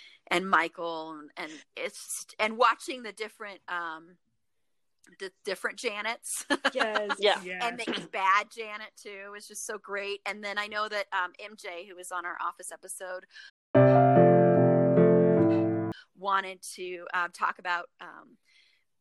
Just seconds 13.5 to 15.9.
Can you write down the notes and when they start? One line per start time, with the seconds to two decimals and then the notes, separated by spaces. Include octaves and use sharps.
13.75 C3 D5
13.95 F5
14.16 F3 A3 D5
14.57 C3
14.97 F3 A3
15.37 A2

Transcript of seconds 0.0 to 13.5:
and Michael and, and it's and watching the different um the different Janets. yes Yeah. Yeah. and the bad Janet too was just so great. And then I know that um, MJ, who was on our Office episode,